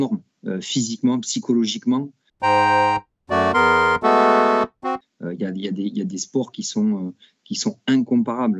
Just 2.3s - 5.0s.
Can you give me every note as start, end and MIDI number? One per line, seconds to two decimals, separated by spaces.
2.43 2.96 44
2.43 2.96 72
2.43 2.96 79
2.43 2.96 82
3.30 3.52 42
3.30 3.52 57
3.30 3.52 66
3.30 3.52 74
3.54 3.96 40
3.54 3.96 59
3.54 3.96 70
3.54 3.96 84
4.03 4.63 56
4.03 4.63 57
4.03 4.63 59
4.03 4.63 66
4.03 4.63 69
4.84 4.95 60
4.84 4.95 66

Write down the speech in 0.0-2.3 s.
normes, euh, physiquement, psychologiquement.